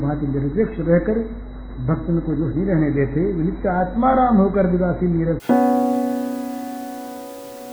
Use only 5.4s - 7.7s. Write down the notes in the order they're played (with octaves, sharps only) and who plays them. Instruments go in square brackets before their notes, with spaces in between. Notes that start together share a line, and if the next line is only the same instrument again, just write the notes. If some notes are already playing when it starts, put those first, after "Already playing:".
[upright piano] B3 C#4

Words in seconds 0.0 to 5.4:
भांति निरपेक्ष रहकर भक्तन को जो नहीं रहने देते नित्य आत्माराम होकर विदासी नहीं रह